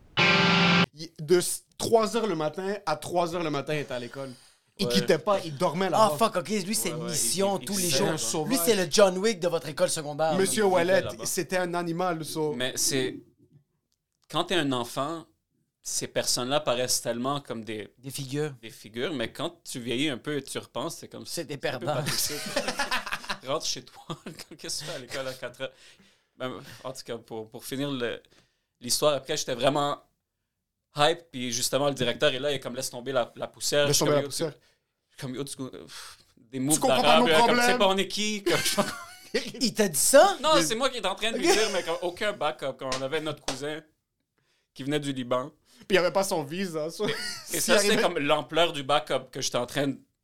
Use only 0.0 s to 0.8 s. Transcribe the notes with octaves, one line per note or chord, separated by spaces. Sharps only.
F3 G3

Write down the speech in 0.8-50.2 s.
De 3h le matin à 3h le matin, il était à l'école. Il Ouais. quittait pas, il dormait Ah, là-bas. fuck, ok. Lui, c'est Ouais, mission il- il- tous il les jours. un sauvage. Lui, c'est le John Wick de votre école secondaire. Monsieur Wallet, c'était un animal. so- Mais c'est. Quand t'es un enfant, ces personnes-là paraissent tellement comme des, Des figures. des figures, mais quand tu vieillis un peu et tu repenses, c'est comme C'est des perdants. Rentre chez toi. Qu'est-ce que tu fais à l'école à 4 heures? Ben, en tout cas, pour, pour finir l'histoire, après, j'étais vraiment hype, puis justement, le directeur est là, il est comme laisse tomber la, la poussière. Laisse tomber comme, la poussière. tu- Comme, yo, tu- pff, des moves comprends pas d'arabe, comme, tu sais problèmes. pas on est qui. comme, Il t'a dit ça? non, c'est moi qui est en train de lui dire, mais comme, aucun backup. Quand on avait notre cousin qui venait du Liban. Puis il avait pas son visa. Et S'il ça, c'était arrivait- comme l'ampleur du backup que j'étais en train de